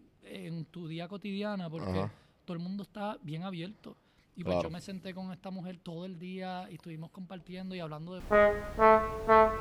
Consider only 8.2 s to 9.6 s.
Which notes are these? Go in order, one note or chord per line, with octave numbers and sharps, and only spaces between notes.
G#3
A3
A3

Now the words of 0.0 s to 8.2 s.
en tu día cotidiana, porque Ajá. todo el mundo está bien abierto. Y pues Claro. yo me senté con esta mujer todo el día y estuvimos compartiendo y hablando de,